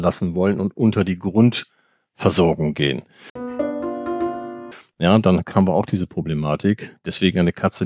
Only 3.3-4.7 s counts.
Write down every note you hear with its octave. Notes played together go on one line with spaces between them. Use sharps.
B3
D4
F4
F4
F4